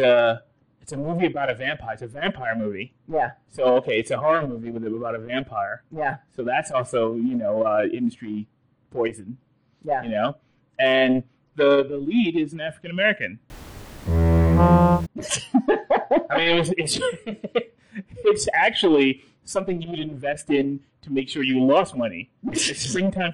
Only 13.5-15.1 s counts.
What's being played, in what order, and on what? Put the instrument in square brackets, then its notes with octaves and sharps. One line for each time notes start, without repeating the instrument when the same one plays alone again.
[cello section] E2
[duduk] F3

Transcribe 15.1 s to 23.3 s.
I mean, it was, it's it's actually something you would invest in to make sure you lost money. It's springtime